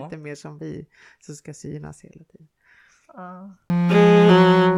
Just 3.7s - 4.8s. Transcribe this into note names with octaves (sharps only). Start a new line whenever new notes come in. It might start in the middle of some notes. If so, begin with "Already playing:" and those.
Already playing: F3
G#3
F#3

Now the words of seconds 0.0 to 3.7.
lite mer som vi som ska synas hela tiden. ja.